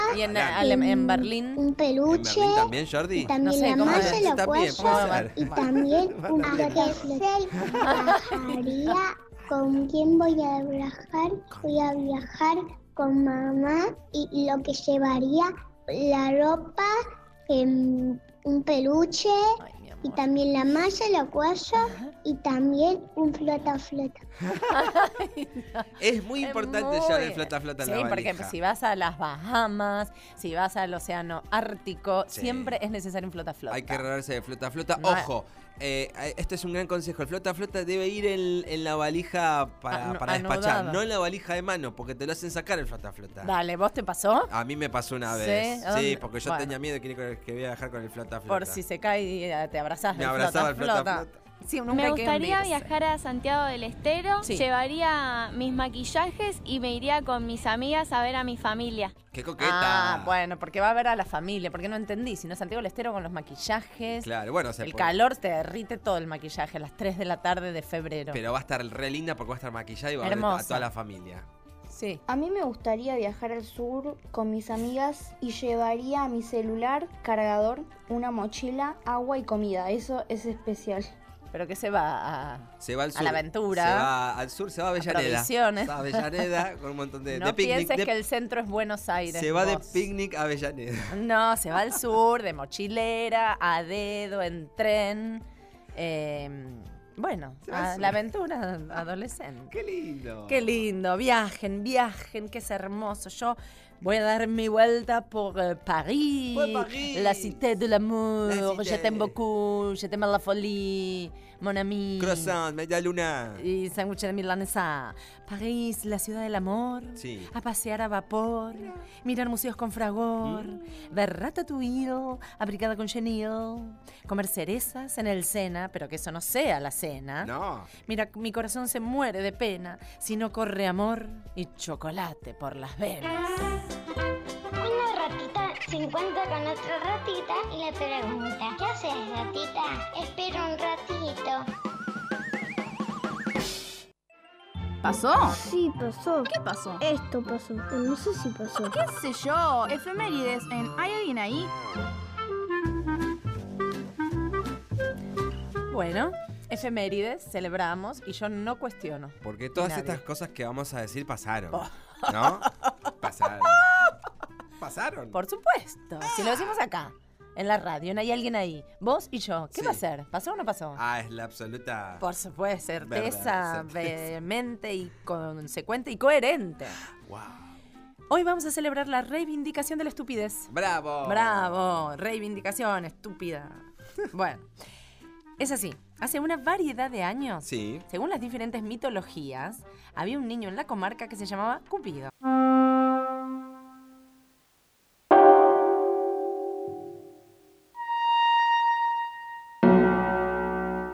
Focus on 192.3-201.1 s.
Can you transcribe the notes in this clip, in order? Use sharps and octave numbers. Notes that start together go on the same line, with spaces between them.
C4
D#4 F4 G4 C#5 F#5 G5
A#5
B1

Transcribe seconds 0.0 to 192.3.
re Y en, en Berlín. Un ¿En peluche. Berlín también, Jordi? Y también No sé, la ¿cómo malla, es? la También, cuello puede ser. y también un viajaría. ¿Con quién voy a viajar? Voy a viajar con mamá y lo que llevaría la ropa, em, un peluche Ay, y también la malla, la cuello y también un flota flota. Es muy importante muy- llevar el flota flota en Sí, la porque si vas a las Bahamas, si vas al océano Ártico, Sí. siempre es necesario un flota flota. Hay que regarse de flota flota. No Ojo, eh, esto es un gran consejo. El flota flota debe ir en, en la valija para, para despachar, no en la valija de mano, porque te lo hacen sacar el flota flota. Dale, ¿vos te pasó? A mí me pasó una vez. ¿A Sí, porque yo Bueno. tenía miedo que, que voy a viajar con el flota flota. Por si se cae y eh, te abrazás. Me abrazaba el flota flota. flota. Sí, Me gustaría hundirse. viajar a Santiago del Estero, Sí. llevaría mis maquillajes y me iría con mis amigas a ver a mi familia. ¡Qué coqueta! Ah, bueno, porque va a ver a la familia, porque no entendí, si no Santiago del Estero con los maquillajes. Claro, bueno, se El puede- calor te derrite todo el maquillaje a las 3 de la tarde de febrero. Pero va a estar re linda porque va a estar maquillada y va a ver a toda la familia. Sí. A mí me gustaría viajar al sur con mis amigas y llevaría mi celular, cargador, una mochila, agua y comida. Eso es especial. Pero que se va a... Se va al A sur. la aventura. Se va al sur, se va a Avellaneda. provisiones. Se va a Avellaneda con un montón de, no de picnic. pienses de- que el centro es Buenos Aires. se va de picnic a Avellaneda. No, se va al sur, de mochilera, a dedo, en tren. eh, bueno, a la aventura adolescente. ¡Qué lindo! Qué lindo, viajen, viajen, que es hermoso. Yo voy a dar mi vuelta por eh, París, Por París. la cité de l'amour, La je t'aime beaucoup, je t'aime la folie, mon ami. Croissant, media luna. Y sándwich de milanesa. París, la ciudad del amor. Sí. A pasear a vapor. Mirar museos con fragor. Mm. Ver ratatouille, abrigada con chenille. Comer cerezas en el Sena, pero que eso no sea la cena. No. Mira, mi corazón se muere de pena si no corre amor y chocolate por las venas. Se encuentra con otra ratita y le pregunta, ¿qué haces ratita? Espera un ratito. ¿Pasó? Sí, pasó. ¿Qué pasó? Esto pasó, pero no sé si pasó. ¿Qué sé yo? Efemérides en ¿Hay alguien ahí? Bueno, efemérides, celebramos y yo no cuestiono. Porque todas Nadie. estas cosas que vamos a decir pasaron. Oh. ¿No? Pasaron. Pasaron. Por supuesto, si lo decimos acá, en la radio, no hay alguien ahí, vos y yo, ¿qué Sí. va a ser? ¿Pasó o no pasó? Ah, es la absoluta. Por supuesto, certeza, Verdad, certeza. vehemente y consecuente y coherente. Wow. Hoy vamos a celebrar la reivindicación de la estupidez. ¡Bravo! Bravo, reivindicación estúpida. Bueno, es así. Hace una variedad de años, Sí. según las diferentes mitologías, había un niño en la comarca que se llamaba Cupido.